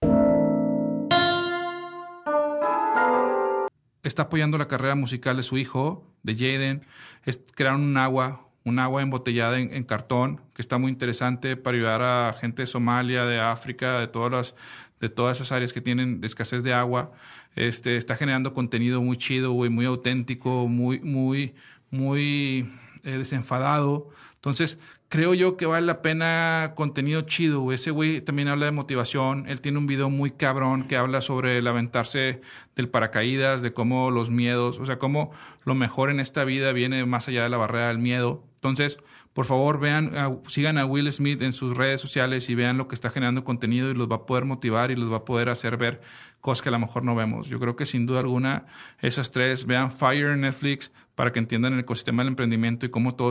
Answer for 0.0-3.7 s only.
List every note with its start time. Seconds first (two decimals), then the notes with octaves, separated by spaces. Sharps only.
0.02 E3 A3 C4 D4 A#4 E5
1.11 F4
2.26 D4
2.61 E4 G#4 A4
2.95 B3 F5 A#5
3.13 G4 C5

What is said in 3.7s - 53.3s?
está apoyando la carrera musical de su hijo, de Jaden. Crearon un agua, un agua embotellada en, cartón, que está muy interesante para ayudar a gente de Somalia, de África, de todas las, de todas esas áreas que tienen escasez de agua. Este, está generando contenido muy chido, muy auténtico, muy, muy, muy eh, desenfadado. Entonces, creo yo que vale la pena contenido chido. Ese güey también habla de motivación. Él tiene un video muy cabrón que habla sobre el aventarse del paracaídas, de cómo los miedos, o sea, cómo lo mejor en esta vida viene más allá de la barrera del miedo. Entonces, por favor, vean, sigan a Will Smith en sus redes sociales y vean lo que está generando contenido y los va a poder motivar y los va a poder hacer ver cosas que a lo mejor no vemos. Yo creo que sin duda alguna esas tres, vean Fire Netflix para que entiendan el ecosistema del emprendimiento y cómo todo